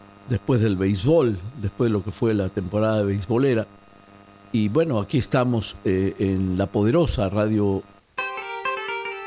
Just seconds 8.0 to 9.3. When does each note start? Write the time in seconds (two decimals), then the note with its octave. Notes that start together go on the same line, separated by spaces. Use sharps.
8.18 G4 C5
8.37 A4
8.42 A#4
8.65 C5
8.77 A4
8.88 A#4
9.05 A#4
9.12 A4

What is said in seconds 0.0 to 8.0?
después del béisbol, después de lo que fue la temporada béisbolera. Y bueno, aquí estamos eh, en la poderosa radio